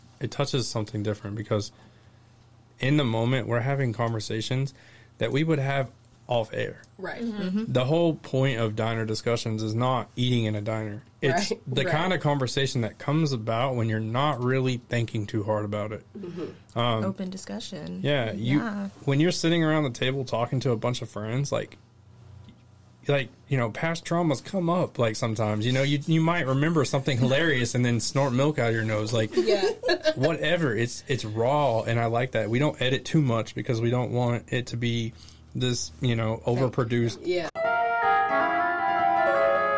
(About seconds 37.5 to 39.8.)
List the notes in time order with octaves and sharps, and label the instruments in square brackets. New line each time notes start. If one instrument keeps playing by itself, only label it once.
[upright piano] E5
[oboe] A#4 [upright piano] F5
[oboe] A#4
[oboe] G#4 [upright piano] G5
[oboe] C#4 [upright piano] E5
[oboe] E4 [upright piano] F5
[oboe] F4
[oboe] E4 [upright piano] G5
[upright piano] F5
[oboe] E4 [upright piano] G5
[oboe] F4 [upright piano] E5
[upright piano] C#5
[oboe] G#4 [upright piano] E5
[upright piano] C#5